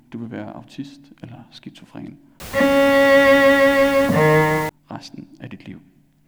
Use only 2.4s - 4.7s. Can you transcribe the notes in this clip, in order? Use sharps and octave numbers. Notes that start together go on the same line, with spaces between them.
C#4
D#3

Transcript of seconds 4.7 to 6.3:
resten af dit liv.